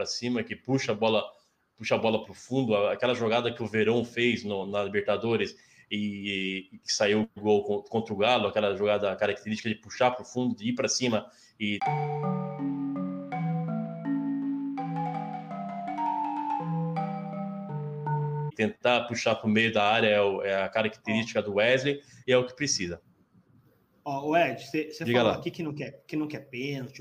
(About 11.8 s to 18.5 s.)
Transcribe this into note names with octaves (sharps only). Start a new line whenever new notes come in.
G5
D3 F#5
F#3
C#4
F#3
E3 F#5
A3
C#4
C#4
E3 G5
G#5
F#5
G#3 G5
F#5
G3 F5
F5
D4 F#5
A#5
A5
D4 G#5
A5
G#5
E3
G3 G5
G3
D3
D3